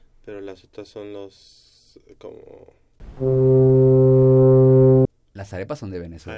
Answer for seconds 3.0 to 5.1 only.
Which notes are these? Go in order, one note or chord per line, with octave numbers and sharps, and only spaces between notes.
C3